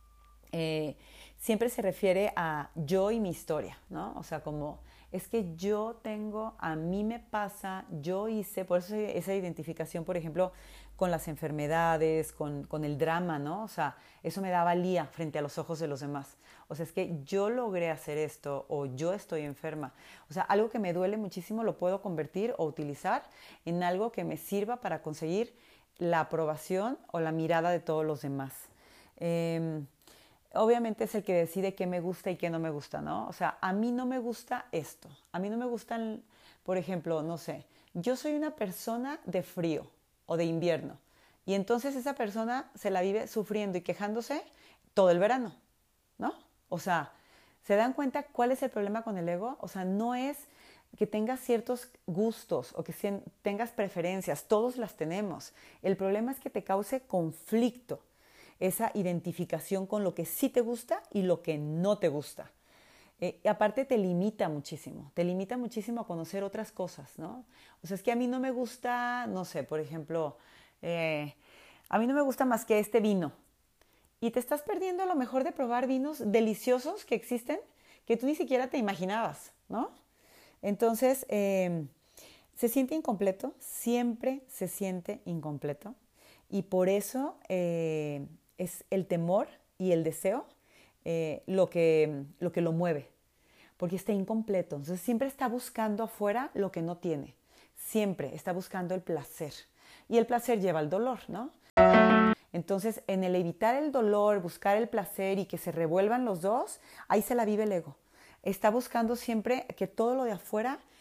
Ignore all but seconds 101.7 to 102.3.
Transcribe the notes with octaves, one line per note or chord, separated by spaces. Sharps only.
F#3 E5
A3
A3